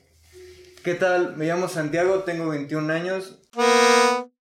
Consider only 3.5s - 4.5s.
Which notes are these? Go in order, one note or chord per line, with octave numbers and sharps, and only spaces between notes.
A#3 B3